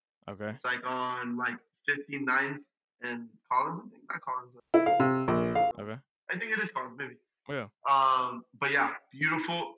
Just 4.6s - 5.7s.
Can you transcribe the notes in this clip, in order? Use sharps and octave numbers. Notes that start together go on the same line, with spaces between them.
E4
F5
C3
A#1
F5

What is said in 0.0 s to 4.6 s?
okay, It's like on like 59th and Collins, I think not Collins.